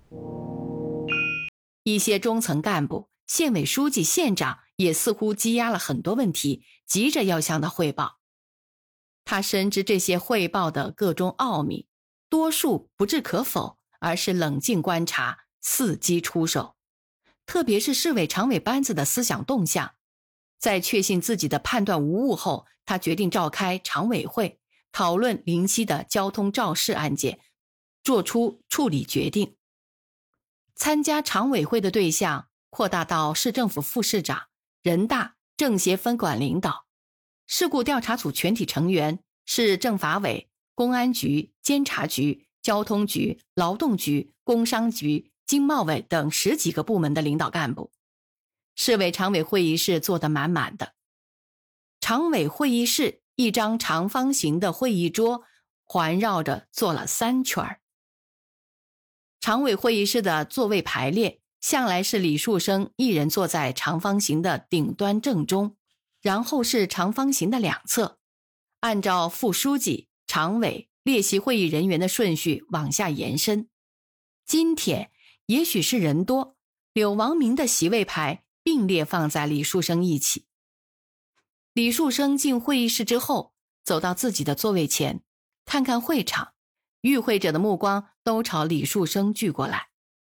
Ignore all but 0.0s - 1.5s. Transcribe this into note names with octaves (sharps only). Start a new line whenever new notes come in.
F2 A#2 D#3
F6 D#7 F7